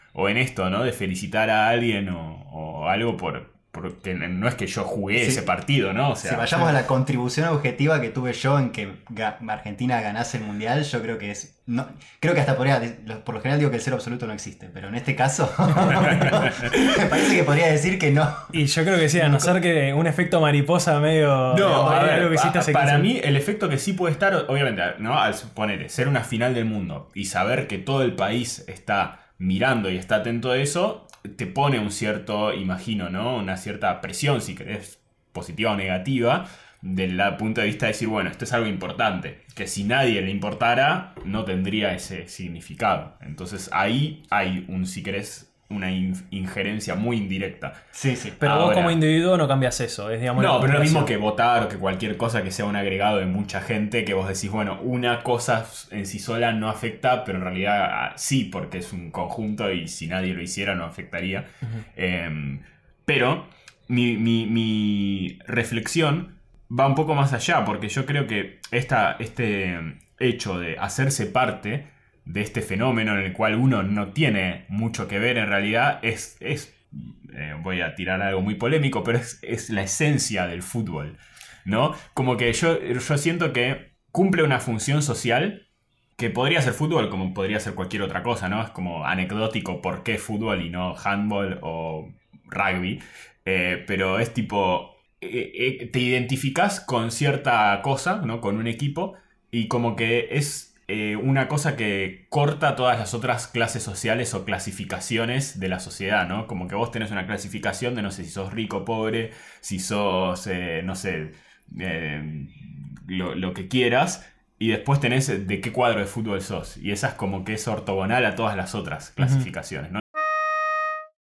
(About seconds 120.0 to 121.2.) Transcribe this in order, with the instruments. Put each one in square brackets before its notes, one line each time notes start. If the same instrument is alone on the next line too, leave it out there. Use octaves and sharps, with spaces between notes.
[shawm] D#5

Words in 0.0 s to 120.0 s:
o en esto, ¿no? De felicitar a alguien o, o algo por... Porque no es que yo jugué Sí. ese partido, ¿no? O sea, si vayamos a la contribución objetiva que tuve yo en que Argentina ganase el mundial, yo creo que es. No, creo que hasta podría. Por lo general digo que el cero absoluto no existe, pero en este caso. me parece que podría decir que no. Y yo creo que sí, a no ser que un efecto mariposa medio. No, digamos, a ver, algo que hace para 15 mí el efecto que sí puede estar, obviamente, ¿no? Al suponer ser una final del mundo y saber que todo el país está mirando y está atento a eso, te pone un cierto, imagino, ¿no? Una cierta presión, si querés, positiva o negativa, del punto de vista de decir, bueno, esto es algo importante, que si nadie le importara, no tendría ese significado. Entonces ahí hay un, si querés, una in- injerencia muy indirecta. Sí, sí. Pero vos como individuo no cambias eso. Es, digamos, No, pero lo mismo que votar o que cualquier cosa que sea un agregado de mucha gente, que vos decís, bueno, una cosa en sí sola no afecta, pero en realidad ah, sí, porque es un conjunto y si nadie lo hiciera no afectaría. Eh, pero mi, mi- mi reflexión va un poco más allá, porque yo creo que esta, este hecho de hacerse parte de este fenómeno en el cual uno no tiene mucho que ver en realidad es, es eh, voy a tirar algo muy polémico, pero es, es la esencia del fútbol, ¿no? Como que yo, yo siento que cumple una función social que podría ser fútbol como podría ser cualquier otra cosa, ¿no? Es como anecdótico por qué fútbol y no handball o rugby, Eh, pero es tipo, eh, te identificas con cierta cosa, ¿no? Con un equipo y como que es eh, una cosa que corta todas las otras clases sociales o clasificaciones de la sociedad, ¿no? Como que vos tenés una clasificación de no sé si sos rico o pobre, si sos, eh, no sé, eh, lo, lo que quieras. Y después tenés de qué cuadro de fútbol sos. Y esa es como que es ortogonal a todas las otras clasificaciones, ¿no?